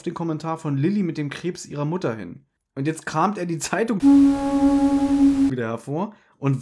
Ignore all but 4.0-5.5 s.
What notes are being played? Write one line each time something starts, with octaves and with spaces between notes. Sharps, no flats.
C#4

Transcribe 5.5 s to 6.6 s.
wieder hervor und